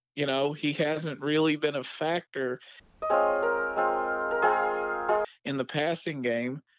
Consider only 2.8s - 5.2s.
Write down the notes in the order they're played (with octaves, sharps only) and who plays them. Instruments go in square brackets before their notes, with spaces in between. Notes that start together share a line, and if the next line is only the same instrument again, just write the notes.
[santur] D#5
G#3 C4 F4 C#5
A#4
G#3 C4 F4
A#4
G#3 C4 F4 G#4
G#3 F4